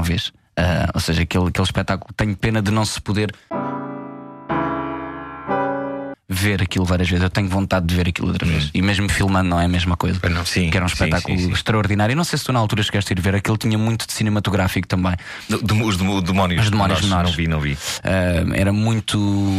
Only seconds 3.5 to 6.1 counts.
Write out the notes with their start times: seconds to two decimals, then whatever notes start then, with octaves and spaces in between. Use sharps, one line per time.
3.51 C#3 G3 B3 E4
4.49 D2 C#3 E3
5.47 C#3 G3 C#4 G4 B4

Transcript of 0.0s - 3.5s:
vês. Ah, ou seja, aquele, aquele espetáculo, tenho pena de não se poder